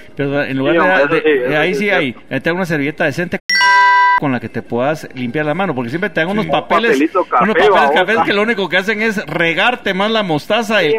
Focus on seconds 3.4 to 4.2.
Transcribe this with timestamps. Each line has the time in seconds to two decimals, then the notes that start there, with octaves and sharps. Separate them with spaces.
3.50 B6
3.55 G6
3.61 B5